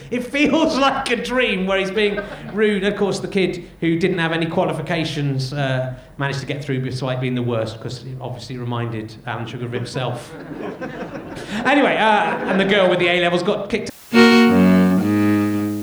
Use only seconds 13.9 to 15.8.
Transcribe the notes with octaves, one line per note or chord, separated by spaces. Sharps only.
A#3 F#4 A#4
F#2
G#2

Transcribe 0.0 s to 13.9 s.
it feels like a dream where he's being rude. Of course, the kid who didn't have any qualifications uh, managed to get through despite being the worst, because it obviously reminded Alan Sugar of himself. Anyway, uh, and the girl with the A levels got kicked